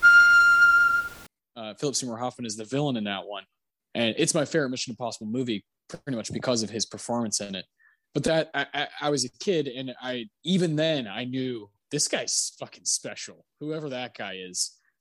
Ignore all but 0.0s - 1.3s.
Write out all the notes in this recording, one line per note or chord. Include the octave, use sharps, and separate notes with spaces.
F6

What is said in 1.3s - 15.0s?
Uh, Philip Seymour Hoffman is the villain in that one, and it's my favorite Mission Impossible movie, pretty much because of his performance in it. But that I, I, I was a kid, and I even then I knew this guy's fucking special. Whoever that guy is,